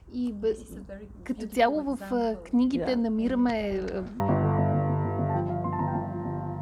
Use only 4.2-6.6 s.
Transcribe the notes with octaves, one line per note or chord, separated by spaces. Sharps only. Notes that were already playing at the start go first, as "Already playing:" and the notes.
Already playing: G2 A#5
G1
D3
G1
G1
G1
G1
G1
A5
F3 G5
F3 F5
G1 C6
A5
G1 A#5
G5
G1 A5
F3
G1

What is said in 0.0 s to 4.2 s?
и бе, като цяло в а, книгите Yeah. намираме а,